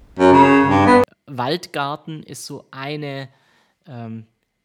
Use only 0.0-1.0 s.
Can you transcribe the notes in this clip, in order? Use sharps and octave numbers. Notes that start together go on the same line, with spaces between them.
F#2
C#3
G2
B3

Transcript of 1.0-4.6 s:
Waldgarten ist so eine, ähm,